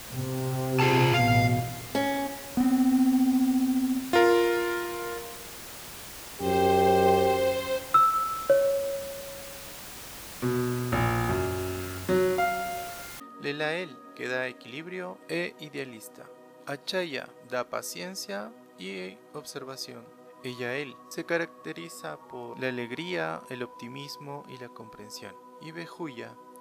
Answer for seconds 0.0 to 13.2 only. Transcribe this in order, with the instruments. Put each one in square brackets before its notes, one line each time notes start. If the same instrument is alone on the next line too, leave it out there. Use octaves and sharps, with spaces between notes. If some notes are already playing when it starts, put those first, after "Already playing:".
[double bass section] C3
[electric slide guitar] F4 G#4 A5
[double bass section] A1 B2 [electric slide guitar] F5
[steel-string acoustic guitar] C#4
[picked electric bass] B3 C4
[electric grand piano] F4 A#4
[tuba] F#2 [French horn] G4 [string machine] C5
[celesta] E6
C#5
[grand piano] B2
A#1
F#2
F#3
F5